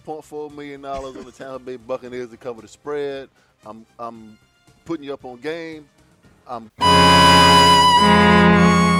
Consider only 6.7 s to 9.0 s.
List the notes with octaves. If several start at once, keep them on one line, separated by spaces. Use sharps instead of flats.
F2 C#3 G#3 B5
F2 F3 G#3
C#6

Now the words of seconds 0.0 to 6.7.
point four million dollars on the Tampa Bay Buccaneers to cover the spread, I'm I'm putting you up on game. I'm